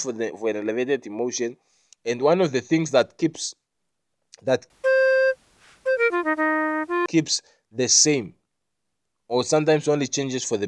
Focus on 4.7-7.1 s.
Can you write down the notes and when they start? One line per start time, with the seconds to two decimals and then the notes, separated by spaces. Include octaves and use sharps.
4.84 C5
5.86 C5
5.98 A#4
6.11 F4
6.24 D#4
6.37 D#4
6.88 F4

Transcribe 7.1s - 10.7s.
keeps the same or sometimes only changes for the